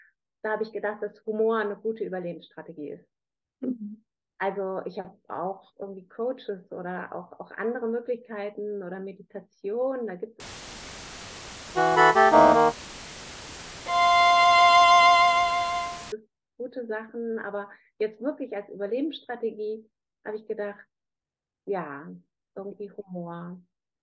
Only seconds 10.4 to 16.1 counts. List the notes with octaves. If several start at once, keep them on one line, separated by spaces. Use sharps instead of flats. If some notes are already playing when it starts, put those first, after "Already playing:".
E3 F#4
E3 F#4 A4 B5
A3 G4 A4
E2 D#3 E3 A3 A#3 D#4
D#3 A#3
F5 C6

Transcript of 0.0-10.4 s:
da habe ich gedacht, dass Humor eine gute Überlebensstrategie ist. Mhm. Also ich habe auch irgendwie Coaches oder auch, auch andere Möglichkeiten oder Meditation, da gibt